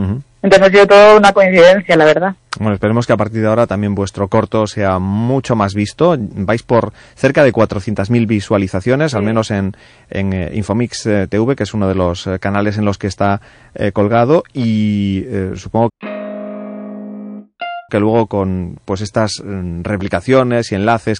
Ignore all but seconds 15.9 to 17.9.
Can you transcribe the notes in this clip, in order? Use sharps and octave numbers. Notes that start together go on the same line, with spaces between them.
G#3 C4 E4 D#5
F5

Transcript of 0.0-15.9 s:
-huh. Entonces ha sido todo una coincidencia, la verdad. Bueno, esperemos que a partir de ahora también vuestro corto sea mucho más visto. Vais por cerca de 400.000 visualizaciones, sí. al menos en, en eh, Infomix eh, TV, que es uno de los eh, canales en los que está colgado. Y supongo